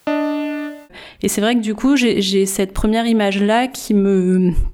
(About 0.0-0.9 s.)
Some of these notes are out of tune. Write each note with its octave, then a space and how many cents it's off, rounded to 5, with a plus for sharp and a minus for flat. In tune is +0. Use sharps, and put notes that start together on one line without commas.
D4 +0 D#5 +0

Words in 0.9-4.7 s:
et c'est vrai que du coup j'ai j'ai cette première image là qui me